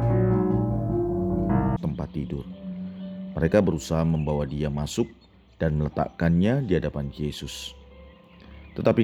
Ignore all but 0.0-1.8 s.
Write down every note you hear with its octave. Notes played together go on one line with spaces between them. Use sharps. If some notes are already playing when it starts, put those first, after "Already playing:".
Already playing: A#1
F#3
G#2
A#1
G#1
F3
F#2
G#1
C2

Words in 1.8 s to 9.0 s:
tempat tidur. Mereka berusaha membawa dia masuk dan meletakkannya di hadapan Yesus. Tetapi